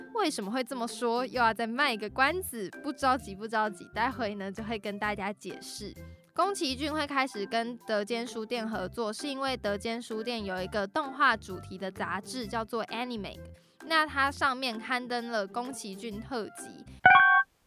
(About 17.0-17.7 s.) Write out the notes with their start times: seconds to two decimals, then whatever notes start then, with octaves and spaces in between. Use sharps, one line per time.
17.06 F#5
17.10 G5
17.15 C#6
17.20 G6